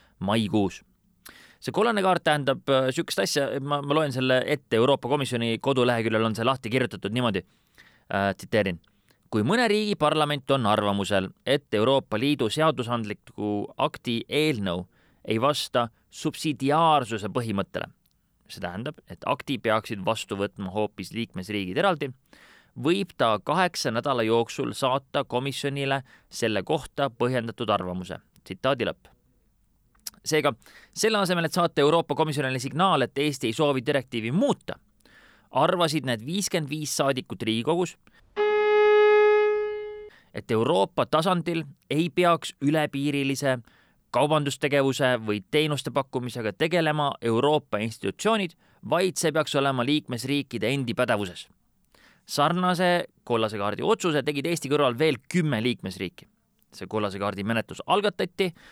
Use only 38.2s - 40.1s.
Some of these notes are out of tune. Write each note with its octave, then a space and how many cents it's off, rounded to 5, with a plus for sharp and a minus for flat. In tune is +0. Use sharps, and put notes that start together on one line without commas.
G#4 +25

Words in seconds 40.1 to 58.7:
et Euroopa tasandil ei peaks ülepiirilise kaubandustegevuse või teenuste pakkumisega tegelema Euroopa institutsioonid, vaid see peaks olema liikmesriikide endi pädevuses. sarnase kollase kaardi otsuse tegid Eesti kõrval veel kümme liikmesriiki see kollase kaardi menetlus algatati,